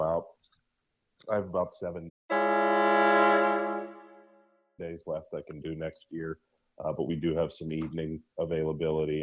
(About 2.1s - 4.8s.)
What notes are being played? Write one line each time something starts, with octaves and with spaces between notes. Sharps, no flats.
G#3 E4 F4 C#5 D5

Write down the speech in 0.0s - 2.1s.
out. I have about seven